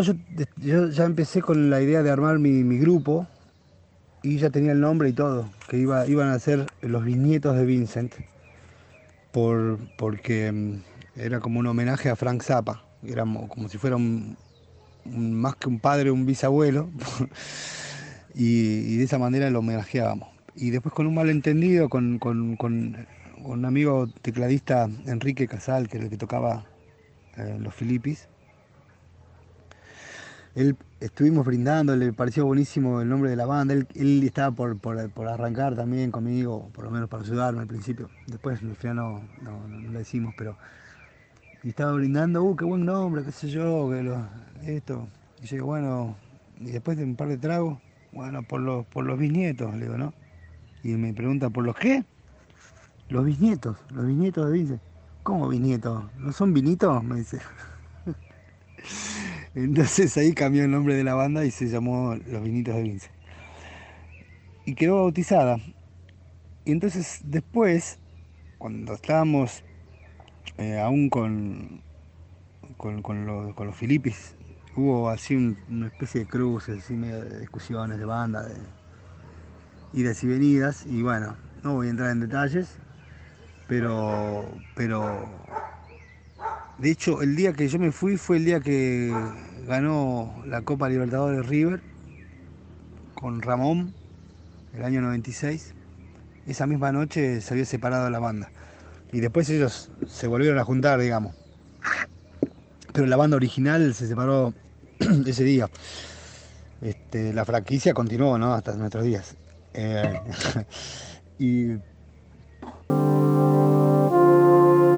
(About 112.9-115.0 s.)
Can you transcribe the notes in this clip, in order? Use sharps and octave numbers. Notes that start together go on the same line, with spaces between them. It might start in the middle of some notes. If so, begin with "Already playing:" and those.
Already playing: D3 G3 C4
D3 F3 C4 F4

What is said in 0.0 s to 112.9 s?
yo, ya empecé con la idea de armar mi, mi grupo y ya tenía el nombre y todo, que iba, iban a ser los bisnietos de Vincent, por, porque mm, era como un homenaje a Frank Zappa, era mo- como si fuera un- más que un padre, un bisabuelo, y, de esa manera lo homenajeábamos. Y después con un malentendido con, con- un amigo tecladista, Enrique Casal, que era el que tocaba eh, los Filipis, él estuvimos brindando, le pareció buenísimo el nombre de la banda, él, él estaba por, por- por arrancar también conmigo, por lo menos para ayudarme al principio, después al final no, no, no, no lo hicimos, pero y estaba brindando, uh, qué buen nombre, qué sé yo, que lo- esto, y yo bueno, y después de un par de tragos, bueno, por los, por los bisnietos, le digo, ¿no? Y me pregunta, ¿por los qué? Los bisnietos, los bisnietos de Vince. ¿Cómo bisnietos? ¿No son vinitos? Me dice. Entonces ahí cambió el nombre de la banda y se llamó Los Vinitos de Vince. Y quedó bautizada. Y entonces después, cuando estábamos eh, aún con, con, con los, con los Filipis, hubo así un- una especie de cruces, así medio de discusiones de banda, de idas y venidas. Y bueno, no voy a entrar en detalles, pero, pero de hecho, el día que yo me fui fue el día que ganó la Copa Libertadores River con Ramón, el año 96. Esa misma noche se había separado la banda. Y después ellos se volvieron a juntar, digamos. Pero la banda original se separó ese día. Este, la franquicia continuó, ¿no? Hasta nuestros días. Eh, y